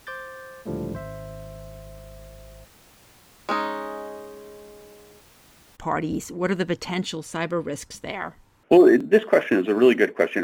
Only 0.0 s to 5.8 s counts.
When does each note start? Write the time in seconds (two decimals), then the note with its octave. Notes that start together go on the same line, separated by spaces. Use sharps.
0.07 C5 D6 G6 A6
0.66 C#2 A2 D3 F3 G3 A3
0.93 G#1 C5 E5
3.49 G#3 C#4 D#4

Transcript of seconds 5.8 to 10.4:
parties? What are the potential cyber risks there? Well, this question is a really good question.